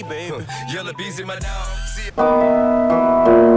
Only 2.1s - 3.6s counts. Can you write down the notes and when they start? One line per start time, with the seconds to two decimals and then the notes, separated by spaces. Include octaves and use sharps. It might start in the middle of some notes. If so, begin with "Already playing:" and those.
2.18 D#3 B3 D6
2.41 E5
2.90 E3 F#4
3.25 A#2